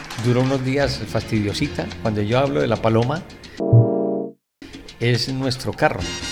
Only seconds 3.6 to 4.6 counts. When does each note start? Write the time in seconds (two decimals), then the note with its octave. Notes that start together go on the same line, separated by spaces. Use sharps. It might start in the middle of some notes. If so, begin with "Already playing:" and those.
Already playing: C#3 G3 A#3 E4
3.72 A#2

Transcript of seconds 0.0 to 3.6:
Duró unos días fastidiosita. Cuando yo hablo de la paloma,